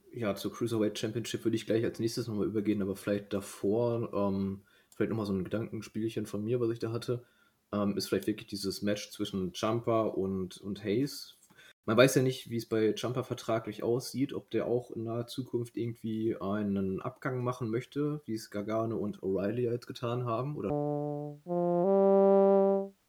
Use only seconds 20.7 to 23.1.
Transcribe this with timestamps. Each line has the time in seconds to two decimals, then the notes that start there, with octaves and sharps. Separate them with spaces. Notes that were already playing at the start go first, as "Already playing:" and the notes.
Already playing: D3
21.49 F3
21.85 G3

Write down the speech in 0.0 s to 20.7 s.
Ja, zur Cruiserweight Championship würde ich gleich als nächstes nochmal übergehen, aber vielleicht davor, ähm, vielleicht nochmal so ein Gedankenspielchen von mir, was ich da hatte, ähm, ist vielleicht wirklich dieses Match zwischen Jumper und, und Hayes man weiß ja nicht, wie es bei Jumper vertraglich aussieht, ob der auch in naher Zukunft irgendwie einen Abgang machen möchte, wie es Gargano und O'Reilly jetzt getan haben oder